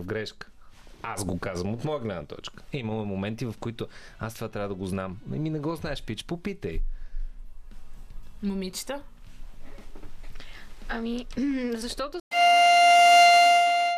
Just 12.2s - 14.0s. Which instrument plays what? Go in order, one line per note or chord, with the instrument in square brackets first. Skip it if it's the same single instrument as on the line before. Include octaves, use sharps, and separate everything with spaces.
[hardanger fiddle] F5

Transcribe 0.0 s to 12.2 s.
грешка. Аз го казвам от моя гледна точка. Имаме моменти, в които аз това трябва да го знам. Ми не го знаеш, пич, попитай. Момичета? Ами, защото